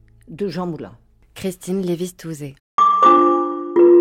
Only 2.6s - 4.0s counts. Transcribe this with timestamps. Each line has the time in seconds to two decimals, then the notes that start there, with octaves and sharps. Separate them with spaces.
2.78 D6
3.02 D4 F4 C5 D6
3.76 F4 B4